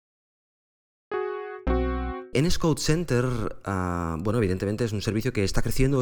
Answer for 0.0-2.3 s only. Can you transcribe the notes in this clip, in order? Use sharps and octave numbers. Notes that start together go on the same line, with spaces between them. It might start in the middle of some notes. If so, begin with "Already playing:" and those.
F#4 G#4
B1 C4 F#4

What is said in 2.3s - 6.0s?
NS Code Center, ah, bueno, evidentemente es un servicio que está creciendo,